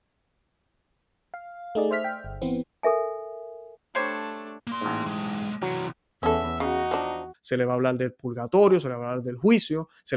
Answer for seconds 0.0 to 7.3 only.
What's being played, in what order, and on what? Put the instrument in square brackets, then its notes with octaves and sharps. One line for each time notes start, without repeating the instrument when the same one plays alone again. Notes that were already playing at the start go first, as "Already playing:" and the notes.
[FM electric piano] F5
A3 D#4 G#4 D5
C5 E5 F6 B6
G5
G1
E3 B3 C4
[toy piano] A4 A#4 E5 G#5
[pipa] G3 C5 C#5 [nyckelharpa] A3 D4
[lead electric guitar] A#3 C6
[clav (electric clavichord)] A1 G#2
[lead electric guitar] B1 G#3
[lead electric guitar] C3 E3 [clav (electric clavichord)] F#3
[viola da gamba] E2 [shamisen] C#4 A4 [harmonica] E5
[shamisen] C#3 [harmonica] D#4 [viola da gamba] F#4
[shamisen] F3 D4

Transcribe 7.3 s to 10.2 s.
se le va a hablar del purgatorio, se le va a hablar del juicio, se